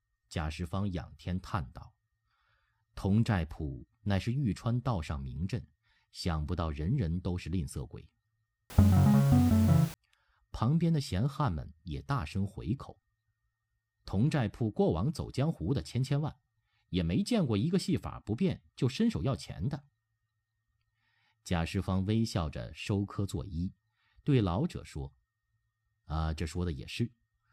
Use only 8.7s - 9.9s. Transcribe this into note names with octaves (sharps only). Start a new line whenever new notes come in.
F#2 G#3
C#3 F#3
G#3
C#3
F#2 B3
F#2 A3
C#3 E3